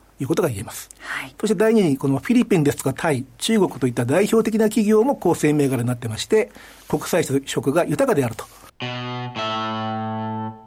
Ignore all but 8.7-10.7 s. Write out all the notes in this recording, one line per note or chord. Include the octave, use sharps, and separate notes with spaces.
B2
A2 E5